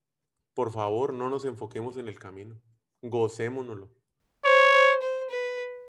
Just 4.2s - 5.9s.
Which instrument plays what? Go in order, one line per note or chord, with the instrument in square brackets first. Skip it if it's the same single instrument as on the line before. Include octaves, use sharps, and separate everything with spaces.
[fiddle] C5 [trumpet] C#5
[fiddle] C5
C5
B4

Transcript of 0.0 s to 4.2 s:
Por favor, no nos enfoquemos en el camino. Gocémonoslo.